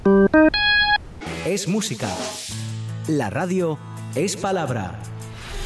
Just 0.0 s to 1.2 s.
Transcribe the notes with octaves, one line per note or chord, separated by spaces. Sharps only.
G3
D#4
G#5